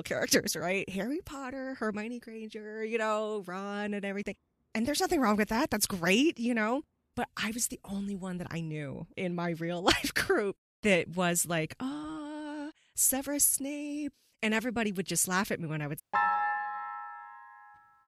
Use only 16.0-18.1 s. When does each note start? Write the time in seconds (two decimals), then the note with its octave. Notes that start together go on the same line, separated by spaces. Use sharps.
16.13 G#5 A#5 C6 E6 A6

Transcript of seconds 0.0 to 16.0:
characters, right? Harry Potter, Hermione Granger, you know, Ron and everything. And there's nothing wrong with that. That's great, you know? But I was the only one that I knew in my real life group that was like, ah, oh, Severus Snape. And everybody would just laugh at me when I would